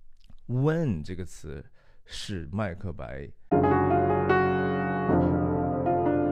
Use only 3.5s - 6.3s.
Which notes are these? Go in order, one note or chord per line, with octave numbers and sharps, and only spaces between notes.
F#1 F#2 D3 G#3 F4
G#4
F#4
F4
G#4
F#4
F1 F2 D3 F3
F4
D4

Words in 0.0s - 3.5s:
When 这个词 是麦克白